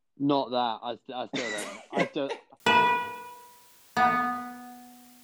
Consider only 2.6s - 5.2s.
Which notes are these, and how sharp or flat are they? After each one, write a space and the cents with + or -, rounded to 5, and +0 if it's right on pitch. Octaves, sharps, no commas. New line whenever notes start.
B4 -20
B3 -5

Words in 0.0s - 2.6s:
Not that. I, I still don't. I still,